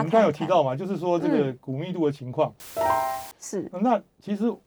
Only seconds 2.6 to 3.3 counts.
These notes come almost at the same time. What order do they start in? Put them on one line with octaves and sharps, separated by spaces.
E5 A#5 G5 C6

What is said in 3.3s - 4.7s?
是，那其实